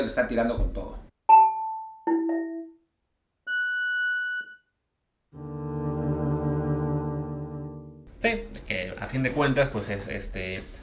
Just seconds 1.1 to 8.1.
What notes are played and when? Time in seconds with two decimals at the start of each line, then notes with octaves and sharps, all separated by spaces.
1.29 A5
2.07 E4
2.29 E5
3.47 F#6
5.36 D#2 D3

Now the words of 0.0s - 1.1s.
le están tirando con todo.